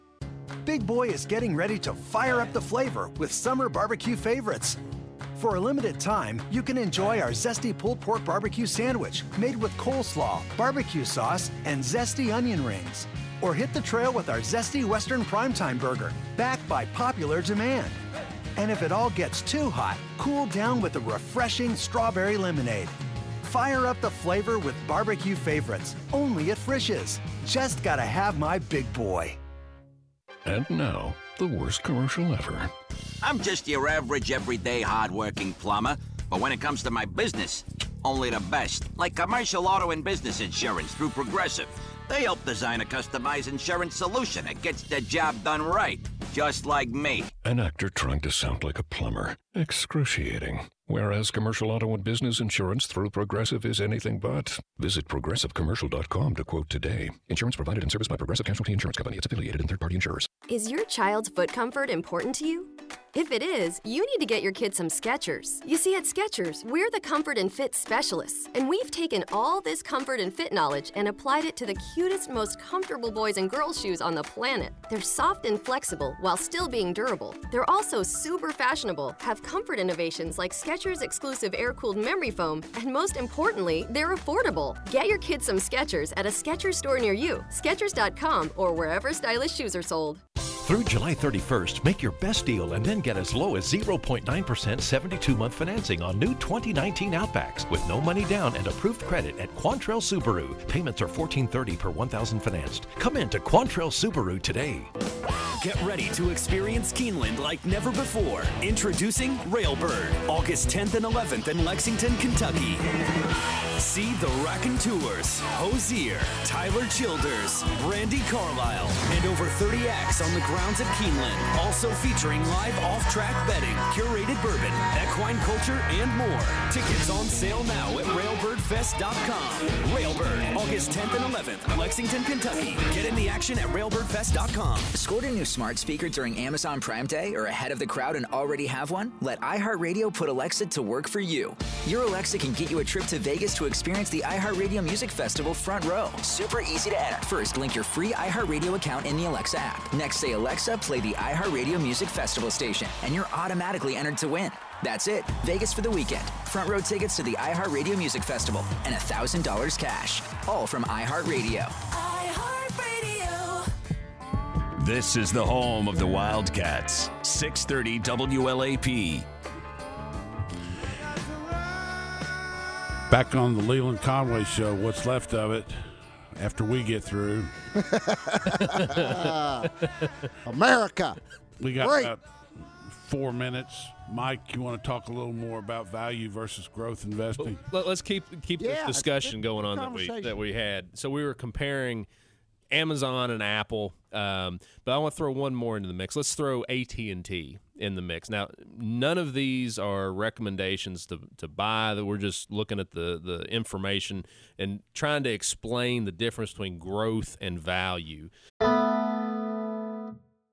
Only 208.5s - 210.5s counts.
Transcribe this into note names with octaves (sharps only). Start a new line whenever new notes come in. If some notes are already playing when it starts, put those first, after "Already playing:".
A3 B3